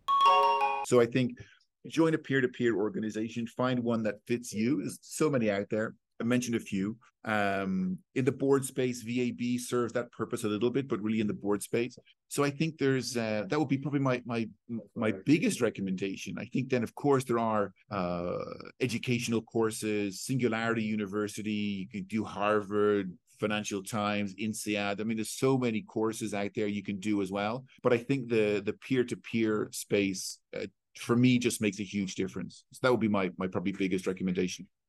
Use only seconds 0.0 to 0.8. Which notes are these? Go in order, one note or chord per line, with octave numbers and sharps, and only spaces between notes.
C#6
C#6
G#4 C#5 F#5 A#5
A#5
G#5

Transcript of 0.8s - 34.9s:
So I think join a peer-to-peer organization, find one that fits you. There's so many out there. I mentioned a few. Um, in the board space, VAB serves that purpose a little bit, but really in the board space. So I think there's uh, that would be probably my my my biggest recommendation. I think then, of course, there are uh, educational courses, Singularity University. You can do Harvard, Financial Times, INSEAD. I mean, there's so many courses out there you can do as well. But I think the the peer to peer space uh, for me just makes a huge difference. So that would be my my probably biggest recommendation.